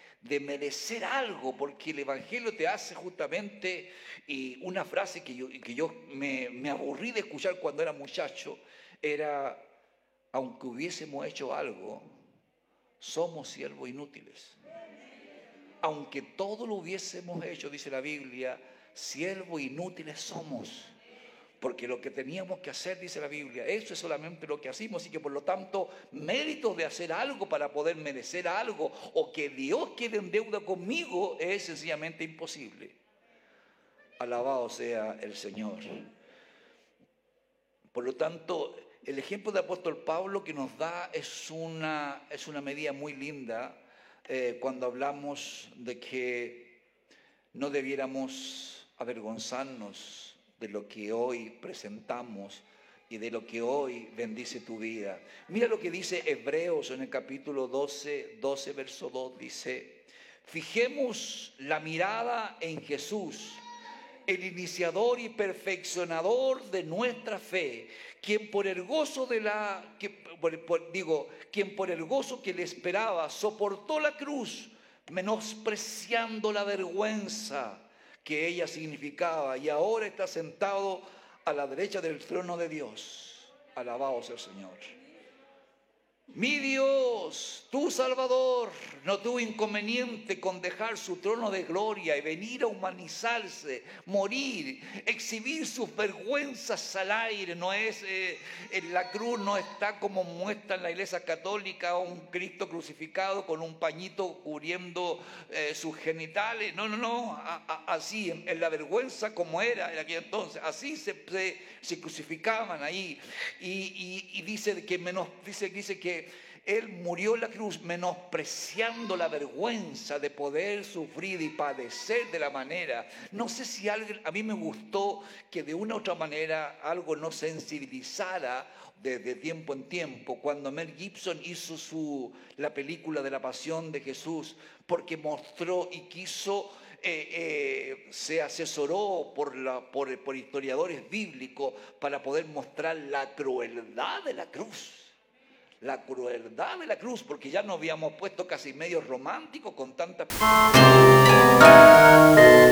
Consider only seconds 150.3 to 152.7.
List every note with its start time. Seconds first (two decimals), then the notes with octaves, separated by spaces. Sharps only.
150.41 A3 C6
150.74 C#2 C3 G4 C5 D5 A#5 C6
151.26 C3 G#3 B3 G#5 B5
151.61 D#4 A#4 C#5 E5 F#5 G#5 F6
151.92 D#3
152.37 B2 A4 D#5 A5 C6 A#6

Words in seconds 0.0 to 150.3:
merecer algo, porque el Evangelio te hace justamente, y una frase que yo, que yo me, me aburrí de escuchar cuando era muchacho, era, aunque hubiésemos hecho algo, somos siervos inútiles. Aunque todo lo hubiésemos hecho, dice la Biblia, siervos inútiles somos porque lo que teníamos que hacer, dice la Biblia, eso es solamente lo que hacemos y que por lo tanto méritos de hacer algo para poder merecer algo o que Dios quede en deuda conmigo es sencillamente imposible. Alabado sea el Señor. Por lo tanto, el ejemplo del apóstol Pablo que nos da es una, es una medida muy linda eh, cuando hablamos de que no debiéramos avergonzarnos de lo que hoy presentamos y de lo que hoy bendice tu vida. Mira lo que dice Hebreos en el capítulo 12, 12, verso 2, dice, fijemos la mirada en Jesús, el iniciador y perfeccionador de nuestra fe, quien por el gozo de la, digo, quien por el gozo que le esperaba soportó la cruz, menospreciando la vergüenza que ella significaba y ahora está sentado a la derecha del trono de Dios. Alabado sea el Señor. Mi Dios, tu Salvador, no tuvo inconveniente con dejar su trono de gloria y venir a humanizarse, morir, exhibir sus vergüenzas al aire. No es, eh, en la cruz no está como muestra en la iglesia católica un Cristo crucificado con un pañito cubriendo eh, sus genitales. No, no, no, así, en, la vergüenza como era en aquel entonces, así se, se, crucificaban ahí. Y, dice que menos, dice, dice que él murió en la cruz menospreciando la vergüenza de poder sufrir y padecer de la manera. No sé si alguien, a mí me gustó que de una u otra manera algo nos sensibilizara desde tiempo en tiempo, cuando Mel Gibson hizo su, la película de la pasión de Jesús, porque mostró y quiso eh, eh, se asesoró por, por historiadores bíblicos para poder mostrar la crueldad de la cruz la crueldad de la cruz, porque ya nos habíamos puesto casi medio romántico con tanta